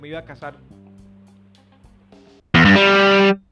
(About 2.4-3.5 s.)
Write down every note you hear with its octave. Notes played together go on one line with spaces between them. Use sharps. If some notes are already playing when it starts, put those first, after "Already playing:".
E2
G2
G3